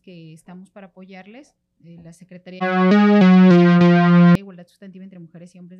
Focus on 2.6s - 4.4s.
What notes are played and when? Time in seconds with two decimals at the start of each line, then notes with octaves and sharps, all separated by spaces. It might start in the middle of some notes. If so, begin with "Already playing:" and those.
Already playing: F#3
2.91 G#3
3.21 F#3
3.50 F3
3.81 F3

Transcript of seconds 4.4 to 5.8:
de Igualdad Sustantiva entre Mujeres y Hombres